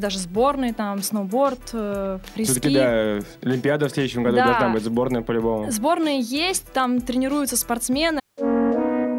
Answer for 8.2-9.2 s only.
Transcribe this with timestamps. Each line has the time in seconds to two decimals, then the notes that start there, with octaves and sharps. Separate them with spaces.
8.39 A#3 C#4
8.73 B3 D#4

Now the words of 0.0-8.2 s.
даже сборные, там, сноуборд, э, фриски. Все-таки, да, Олимпиада в следующем году Да. должна быть, сборная по-любому. Сборные есть, там тренируются спортсмены,